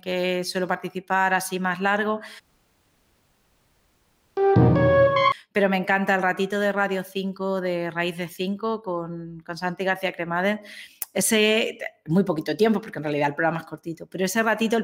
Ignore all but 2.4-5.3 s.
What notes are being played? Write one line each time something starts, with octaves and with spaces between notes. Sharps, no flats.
G4
F2 B2 D#3
C#5
C6 C#6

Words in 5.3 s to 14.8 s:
pero me encanta el ratito de Radio 5, de Raíz de 5, con, con Santi García Cremades. Ese, muy poquito tiempo, porque en realidad el programa es cortito, pero ese ratito, el